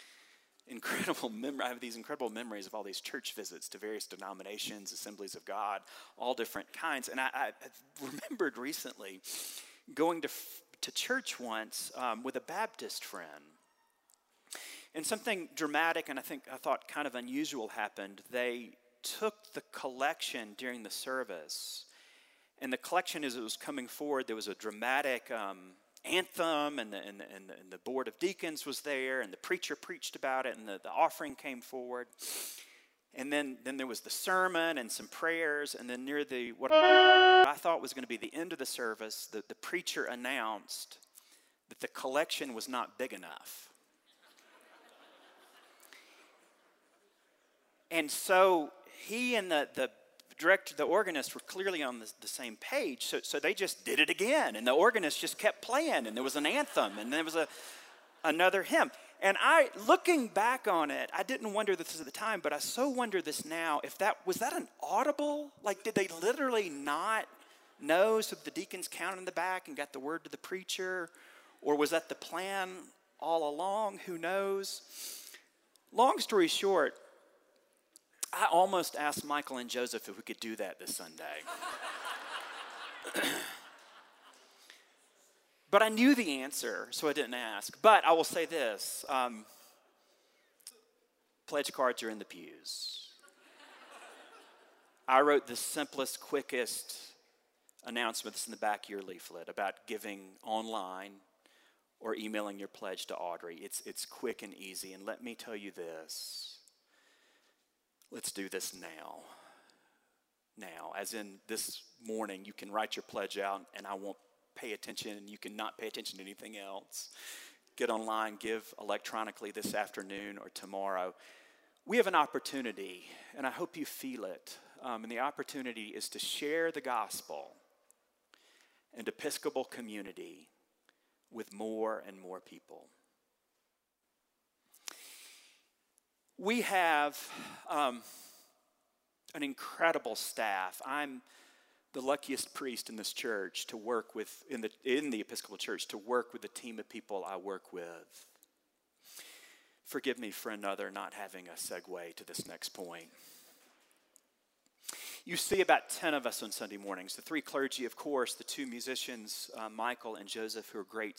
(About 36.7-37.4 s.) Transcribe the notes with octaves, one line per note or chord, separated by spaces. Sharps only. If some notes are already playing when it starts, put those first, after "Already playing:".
D#4
F#4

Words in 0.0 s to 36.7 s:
incredible memory. I have these incredible memories of all these church visits to various denominations, assemblies of God, all different kinds. And I, I remembered recently going to, to church once um, with a Baptist friend. And something dramatic and I think I thought kind of unusual happened. They took the collection during the service, and the collection as it was coming forward, there was a dramatic um, anthem, and the, and, the, and, the, and the, board of deacons was there, and the preacher preached about it, and the, the offering came forward. And then, then there was the sermon and some prayers, and then near the what